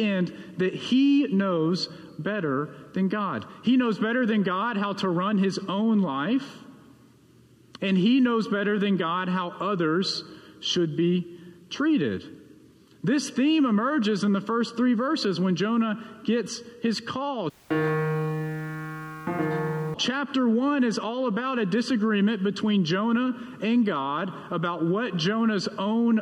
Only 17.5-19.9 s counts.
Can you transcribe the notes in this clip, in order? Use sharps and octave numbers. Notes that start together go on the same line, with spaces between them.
D#3
F3
D#3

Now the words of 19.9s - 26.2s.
Chapter one is all about a disagreement between Jonah and God about what Jonah's own